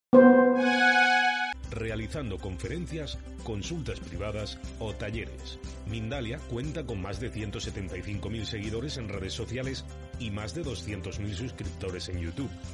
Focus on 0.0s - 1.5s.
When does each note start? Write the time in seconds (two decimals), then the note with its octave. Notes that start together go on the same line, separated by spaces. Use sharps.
0.13 B3 C5
0.53 F#5 G#5